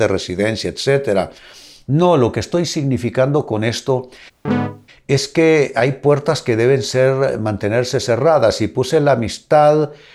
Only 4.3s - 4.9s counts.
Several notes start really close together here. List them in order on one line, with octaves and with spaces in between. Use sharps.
D3 G#2 B3